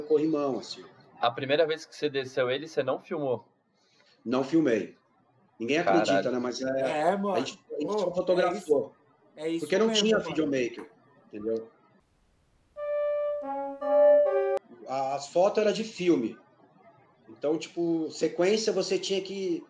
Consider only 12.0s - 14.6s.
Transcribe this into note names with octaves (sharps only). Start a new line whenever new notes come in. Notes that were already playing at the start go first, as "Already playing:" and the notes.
D5
C#4
C#4 D5
G4 C#5